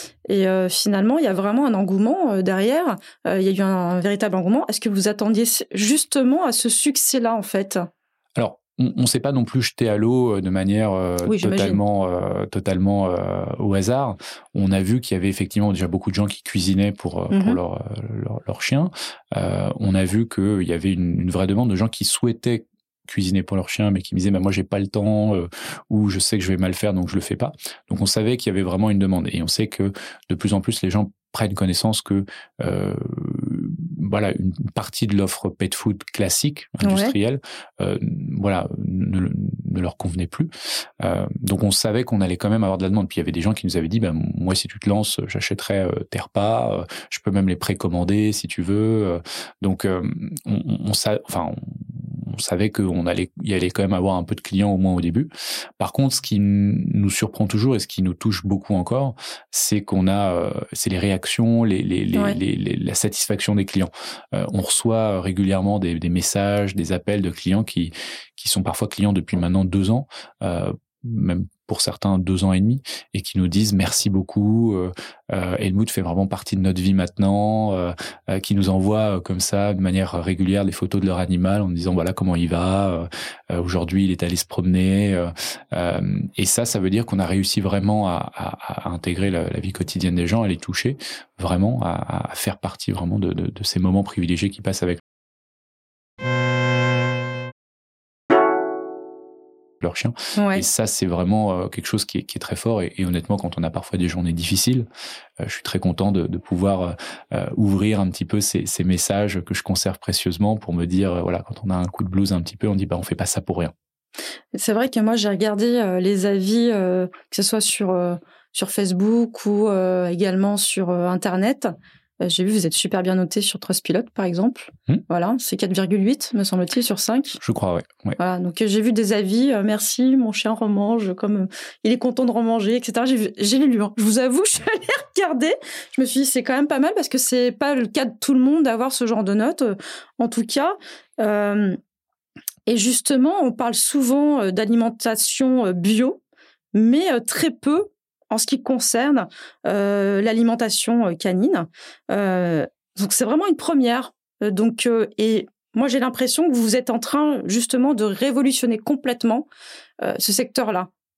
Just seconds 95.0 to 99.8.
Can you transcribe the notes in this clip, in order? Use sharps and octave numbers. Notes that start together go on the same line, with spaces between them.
B2 C5
C#4 E4 F#4 A4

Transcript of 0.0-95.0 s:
et finalement, il y a vraiment un engouement derrière. il y a eu un, un véritable engouement. Est-ce que vous attendiez justement à ce succès-là en fait? On, ne s'est pas non plus jeté à l'eau euh, de manière euh, totalement, euh, totalement au hasard. On a vu qu'il y avait effectivement déjà beaucoup de gens qui cuisinaient pour, pour mhm. leur, leur, chien. on a vu qu'il y avait une, une, vraie demande de gens qui souhaitaient cuisiner pour leur chien, mais qui me disaient bah, moi j'ai pas le temps ou je sais que je vais mal faire donc je le fais pas. Donc on savait qu'il y avait vraiment une demande et on sait que de plus en plus les gens prennent connaissance que voilà une partie de l'offre pet food classique industrielle, voilà, ne, ne, leur convenait plus. donc on savait qu'on allait quand même avoir de la demande. Puis il y avait des gens qui nous avaient dit, ben moi si tu te lances, j'achèterai tes repas, je peux même les précommander si tu veux. donc on, on, enfin on savait qu'on allait y allait quand même avoir un peu de clients au moins au début. Par contre, ce qui nous surprend toujours et ce qui nous touche beaucoup encore, c'est qu'on a, euh, c'est les réactions, les, les, les, la satisfaction des clients. Euh, on reçoit régulièrement des, messages, des appels de clients qui qui sont parfois clients depuis maintenant deux ans, euh, même pour certains deux ans et demi, et qui nous disent merci beaucoup. Euh, euh Helmut fait vraiment partie de notre vie maintenant, euh, euh, qui nous envoie comme ça de manière régulière les photos de leur animal en disant voilà comment il va. Aujourd'hui, il est allé se promener. et ça, ça veut dire qu'on a réussi vraiment à, à, à intégrer la, la, vie quotidienne des gens, à les toucher vraiment, à, à faire partie vraiment de, de, de, ces moments privilégiés qui passent avec